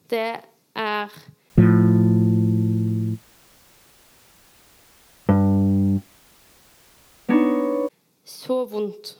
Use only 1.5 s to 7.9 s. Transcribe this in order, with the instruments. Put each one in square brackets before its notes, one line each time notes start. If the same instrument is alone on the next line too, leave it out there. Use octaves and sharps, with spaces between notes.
[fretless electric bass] A2 F3
[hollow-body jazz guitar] G2
[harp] B3 D4 D#4 C#5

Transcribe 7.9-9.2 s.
så vondt.